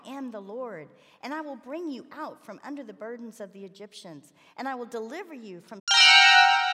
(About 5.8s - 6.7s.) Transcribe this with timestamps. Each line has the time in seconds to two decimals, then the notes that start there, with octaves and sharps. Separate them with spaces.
5.88 F6
5.91 G5
5.94 A#5
5.97 E6
6.00 F#5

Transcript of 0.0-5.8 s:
am the Lord, and I will bring you out from under the burdens of the Egyptians, and I will deliver you from